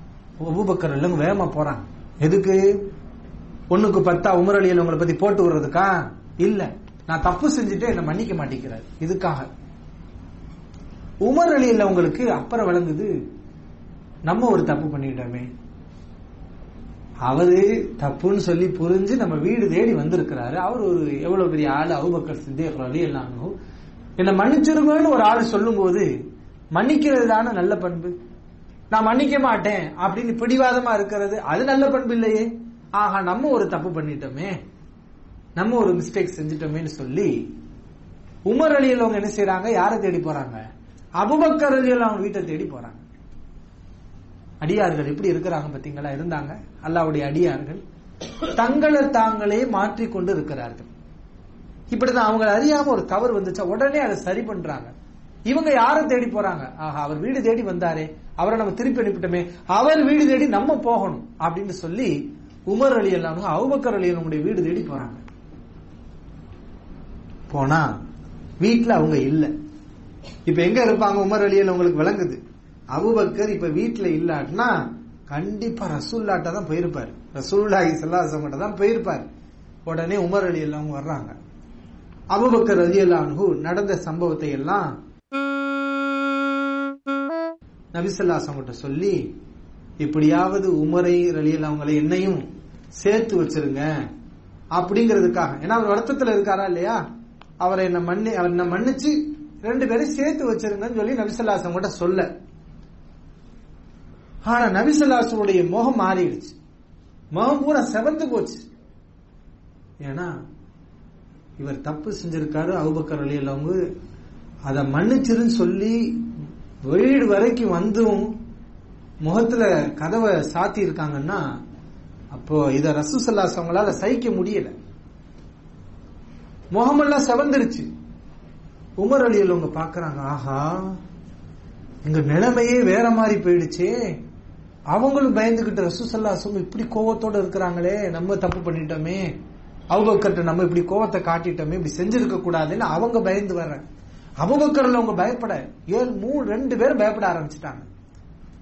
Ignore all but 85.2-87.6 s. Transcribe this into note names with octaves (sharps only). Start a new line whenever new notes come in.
C#4
C#4
E4